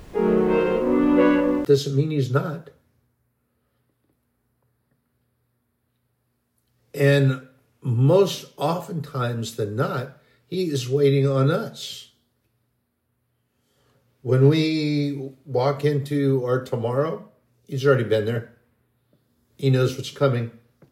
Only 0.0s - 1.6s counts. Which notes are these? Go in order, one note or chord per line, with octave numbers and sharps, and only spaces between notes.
D#3 F#3 A3 G#4 A#4
A#4 C5
F#3 B3 D4
B4 C#5